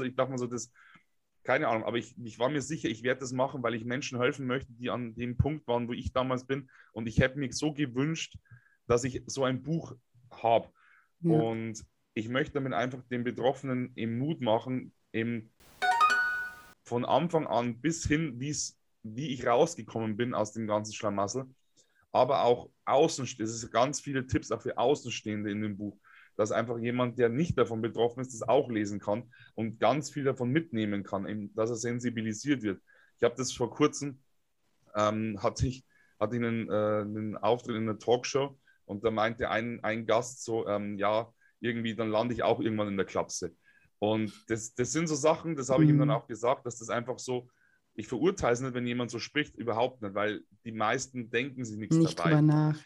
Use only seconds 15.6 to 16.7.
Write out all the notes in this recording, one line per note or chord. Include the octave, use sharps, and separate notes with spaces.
F#5
A#5
D#6
F#6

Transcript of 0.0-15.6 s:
so. Ich dachte mir so, das, keine Ahnung, aber ich, ich war mir sicher, ich werde das machen, weil ich Menschen helfen möchte, die an dem Punkt waren, wo ich damals bin. Und ich hätte mir so gewünscht, dass ich so ein Buch habe. Ja. Und ich möchte damit einfach den Betroffenen im Mut machen, eben